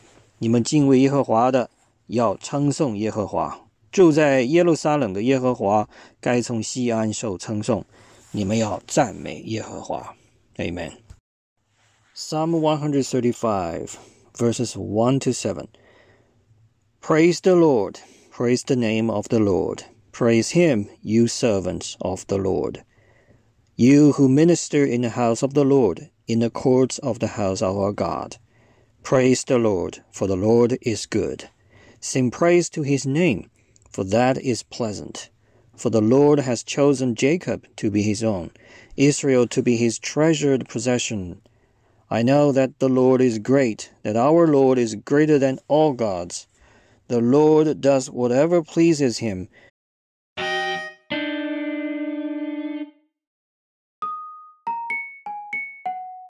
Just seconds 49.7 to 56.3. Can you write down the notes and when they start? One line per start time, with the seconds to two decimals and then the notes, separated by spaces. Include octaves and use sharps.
50.38 F2 F#4 D#5 G5
51.12 D4 D#4
54.02 D#6
54.67 A#5
54.90 C#7
55.26 G#5
55.53 C#7
55.86 F#5